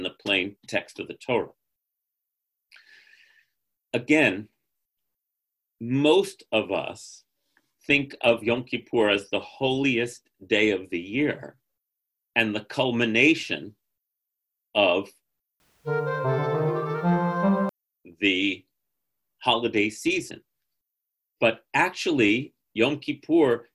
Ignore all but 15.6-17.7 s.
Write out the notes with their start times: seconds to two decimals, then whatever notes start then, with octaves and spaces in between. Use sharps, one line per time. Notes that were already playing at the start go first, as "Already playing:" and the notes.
15.85 D3 A#4
16.05 C5
16.25 C3 A4
16.38 D3
16.52 D#3 D#4
16.65 F4
16.74 G4
16.84 A4
16.94 A#4
17.03 F3 C5
17.43 G3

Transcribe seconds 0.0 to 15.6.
the plain text of the Torah again, most of us think of Yom Kippur as the holiest day of the year and the culmination of